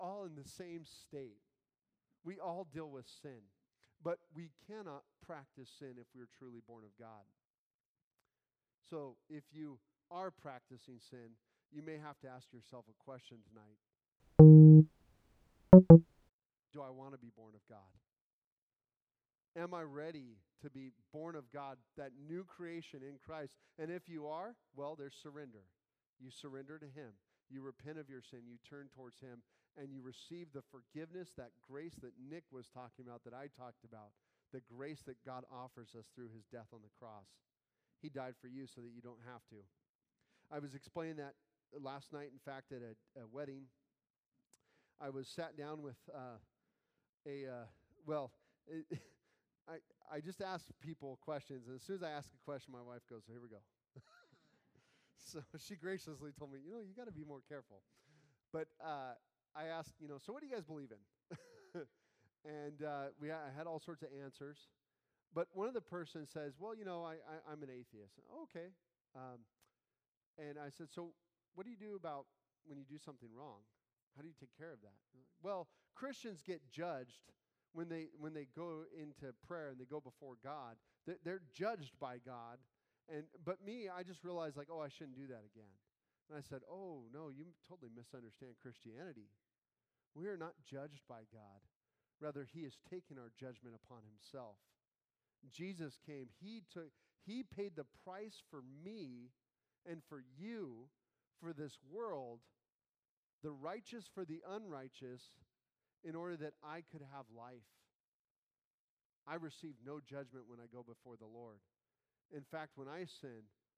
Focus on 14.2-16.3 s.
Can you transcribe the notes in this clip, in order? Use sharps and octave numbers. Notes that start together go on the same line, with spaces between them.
D#3
F#3
E3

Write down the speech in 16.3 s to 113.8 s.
Do I want to be born of God? Am I ready to be born of God, that new creation in Christ? And if you are, well, there's surrender. You surrender to Him. You repent of your sin. You turn towards Him and you receive the forgiveness, that grace that Nick was talking about, that I talked about, the grace that God offers us through His death on the cross. He died for you so that you don't have to. I was explaining that last night, in fact, at a, a wedding, I was sat down with uh, a, uh, well, it, I, I just ask people questions, and as soon as I ask a question, my wife goes, Here we go. so she graciously told me, You know, you got to be more careful. But uh, I asked, you know, so what do you guys believe in? and uh, we I had all sorts of answers. But one of the persons says, well, you know, I, I, am an atheist. Okay. Um, and I said, so what do you do about when you do something wrong? How do you take care of that? Well, Christians get judged when they when they go into prayer and they go before God. They're judged by God. And but me, I just realized like, oh, I shouldn't do that again. And I said, oh no, you totally misunderstand Christianity. We are not judged by God. Rather, He has taken our judgment upon Himself. Jesus came. He took. He paid the price for me and for you for this world, the righteous for the unrighteous, in order that I could have life. I receive no judgment when I go before the Lord. In fact, when I sin,